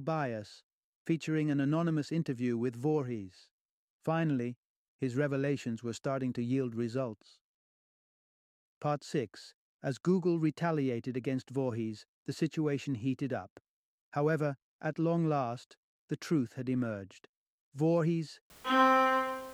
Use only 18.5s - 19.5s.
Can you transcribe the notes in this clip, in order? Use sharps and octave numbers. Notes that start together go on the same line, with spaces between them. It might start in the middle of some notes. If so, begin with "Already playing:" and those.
C4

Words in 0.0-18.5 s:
bias, featuring an anonymous interview with Vorhies. Finally, his revelations were starting to yield results. Part 6 As Google retaliated against Vorhies, the situation heated up. However, at long last, the truth had emerged. Vorhies